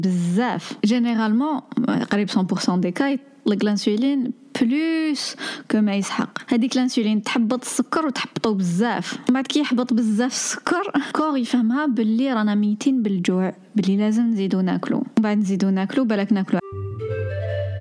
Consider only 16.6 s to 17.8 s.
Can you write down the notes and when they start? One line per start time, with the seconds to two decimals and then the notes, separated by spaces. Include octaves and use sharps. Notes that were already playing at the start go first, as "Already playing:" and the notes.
Already playing: G4
16.72 G2
16.91 A2
16.99 A4
17.09 G2 C5
17.29 D5
17.41 E5
17.48 D5